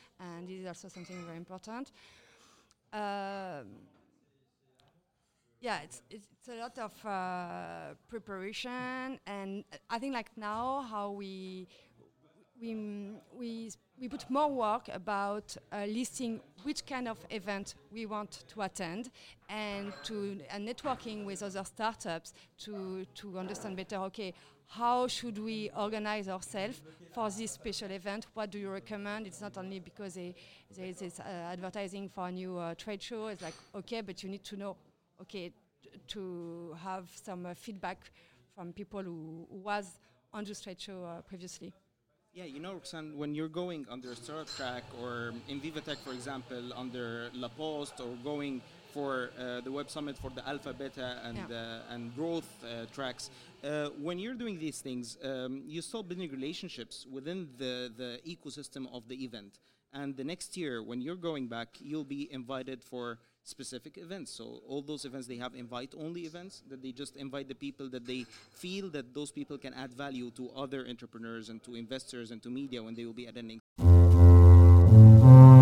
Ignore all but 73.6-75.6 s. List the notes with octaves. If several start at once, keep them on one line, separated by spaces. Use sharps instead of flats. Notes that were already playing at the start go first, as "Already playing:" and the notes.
F2
F2
A2
C3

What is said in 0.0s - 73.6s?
and this is also something very important. Um, yeah, it's, it's, it's a lot of uh, preparation, and I think like now how we we we we put more work about uh, listing which kind of event we want to attend, and to and networking with other startups to to understand better. Okay, how should we organize ourselves for this special event? What do you recommend? It's not only because there is uh, advertising for a new uh, trade show. It's like okay, but you need to know okay, to have some uh, feedback from people who, who was on the straight show uh, previously. Yeah, you know, Roxanne, when you're going under a startup track or in Vivatech, for example, under La Poste or going for uh, the Web Summit for the Alpha, Beta, and, Yeah. uh, and growth uh, tracks, uh, when you're doing these things, um, you start building relationships within the, the ecosystem of the event. And the next year, when you're going back, you'll be invited for specific events. So all those events, they have invite-only events that they just invite the people that they feel that those people can add value to other entrepreneurs and to investors and to media when they will be attending.